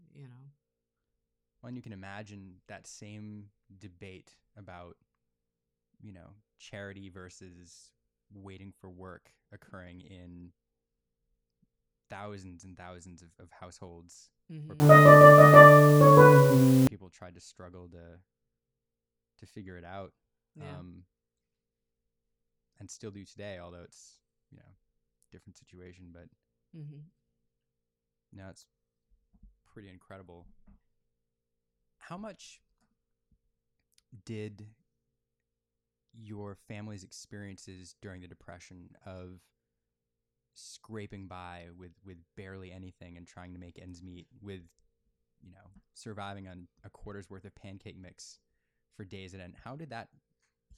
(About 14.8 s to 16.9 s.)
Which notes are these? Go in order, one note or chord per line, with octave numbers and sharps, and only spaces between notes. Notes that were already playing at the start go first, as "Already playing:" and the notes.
Already playing: D3
D#5
D5
D5
D3 D#5
D5
C#5
B4
C#3
C3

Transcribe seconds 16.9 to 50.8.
people tried to struggle to to figure it out. Yeah. Um, and still do today, although it's, you know, different situation, but mm-hmm. now it's pretty incredible. How much did your family's experiences during the depression of scraping by with with barely anything and trying to make ends meet with you know, surviving on a quarter's worth of pancake mix for days at end. How did that?